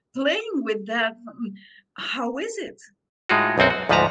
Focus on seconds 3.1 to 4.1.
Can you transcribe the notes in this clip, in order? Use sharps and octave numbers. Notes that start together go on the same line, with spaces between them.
A2 G#3 D#4 F4 F#4
B1 F#2 C4 F#4
F#4
D2 G#2 F3 B4 A5 A#5